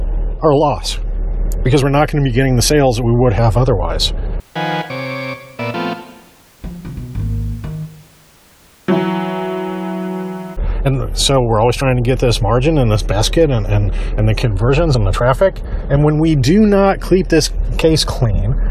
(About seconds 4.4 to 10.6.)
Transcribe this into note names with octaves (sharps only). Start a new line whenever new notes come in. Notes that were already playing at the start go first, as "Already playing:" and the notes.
D#3 F3 B4 F#5 G#5
C3 C#5 D6
A#2 B3 D5 E5
F3 A3 B3 C4 F4
F3
C3 F3
B2
G#1 A#3
D#3
E3 F#3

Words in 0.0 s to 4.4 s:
are lost because we're not going to be getting the sales that we would have otherwise.